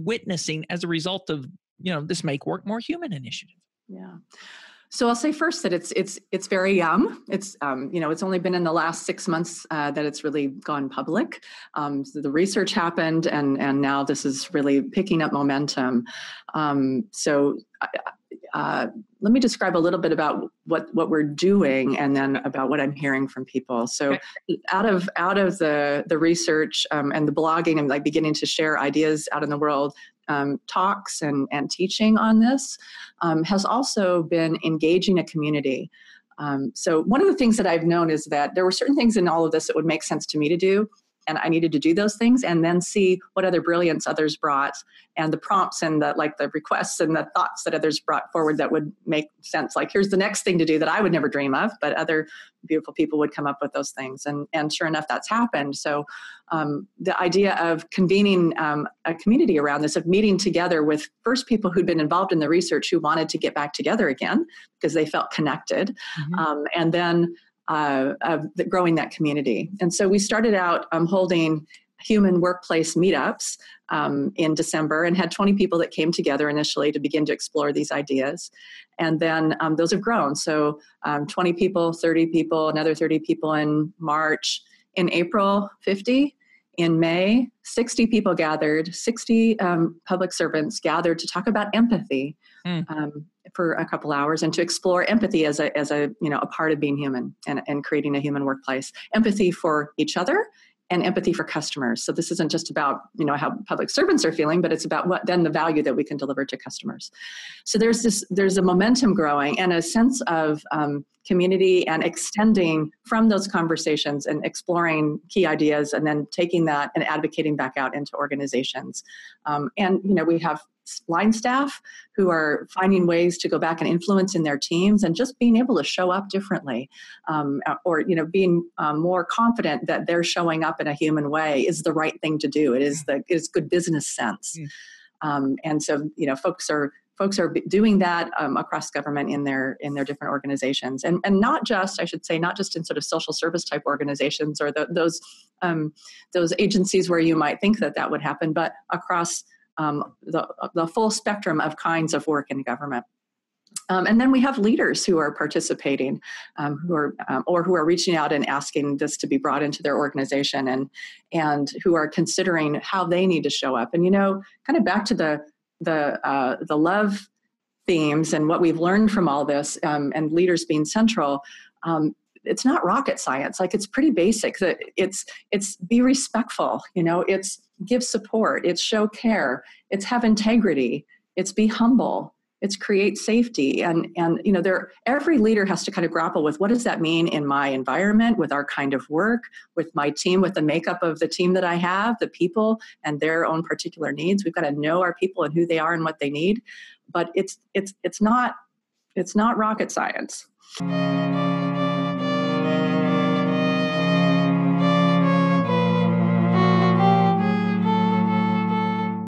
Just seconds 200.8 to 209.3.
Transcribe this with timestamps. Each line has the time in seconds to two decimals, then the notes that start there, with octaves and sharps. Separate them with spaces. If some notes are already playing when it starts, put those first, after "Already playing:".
Already playing: C#3 F3
200.89 D#5
201.33 D5
201.76 D5
202.20 C3 D#3 F#3 D5
202.63 D#5
203.06 D5
203.50 D#5
203.93 C#3 F3
204.79 D5
205.23 C#5
205.66 A#2 F3 B4
206.53 F#4
206.96 G4
207.39 A2 F#3 G#4
207.83 A4
208.26 A4
208.70 A4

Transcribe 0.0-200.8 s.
witnessing as a result of you know this make work more human initiative yeah so I'll say first that it's it's it's very young. It's um, you know it's only been in the last six months uh, that it's really gone public. Um, so the research happened, and and now this is really picking up momentum. Um, so uh, let me describe a little bit about what what we're doing, and then about what I'm hearing from people. So, out of out of the the research um, and the blogging, and like beginning to share ideas out in the world, um, talks and and teaching on this um, has also been engaging a community. Um, so, one of the things that I've known is that there were certain things in all of this that would make sense to me to do, and I needed to do those things and then see what other brilliance others brought and the prompts and the like the requests and the thoughts that others brought forward that would make sense. Like here's the next thing to do that I would never dream of, but other beautiful people would come up with those things. And and sure enough, that's happened. So um, the idea of convening um, a community around this, of meeting together with first people who'd been involved in the research who wanted to get back together again because they felt connected, mm-hmm. um, and then uh, of the, growing that community. And so we started out um, holding human workplace meetups um, in December and had 20 people that came together initially to begin to explore these ideas. And then um, those have grown. So um, 20 people, 30 people, another 30 people in March. In April, 50. In May, 60 people gathered, 60 um, public servants gathered to talk about empathy. Mm for a couple hours and to explore empathy as a as a you know a part of being human and, and creating a human workplace. Empathy for each other and empathy for customers. So this isn't just about you know how public servants are feeling but it's about what then the value that we can deliver to customers. So there's this there's a momentum growing and a sense of um, community and extending from those conversations and exploring key ideas and then taking that and advocating back out into organizations. Um, and you know we have line staff who are finding ways to go back and influence in their teams and just being able to show up differently. Um, or you know being um, more confident that they're showing up in a human way is the right thing to do. It is the it is good business sense. Mm. um, and so you know folks are folks are doing that um, across government in their in their different organizations and and not just i should say not just in sort of social service type organizations or the, those um, those agencies where you might think that that would happen but across um, the, the full spectrum of kinds of work in government. Um, and then we have leaders who are participating, um, who are um, or who are reaching out and asking this to be brought into their organization, and and who are considering how they need to show up. And you know, kind of back to the the uh, the love themes and what we've learned from all this, um, and leaders being central. Um, it's not rocket science. Like it's pretty basic. That it's it's be respectful. You know, it's give support. It's show care. It's have integrity. It's be humble it's create safety. And and you know there every leader has to kind of grapple with what does that mean in my environment with our kind of work with my team with the makeup of the team that i have the people and their own particular needs. We've got to know our people and who they are and what they need. But it's it's it's not it's not rocket science.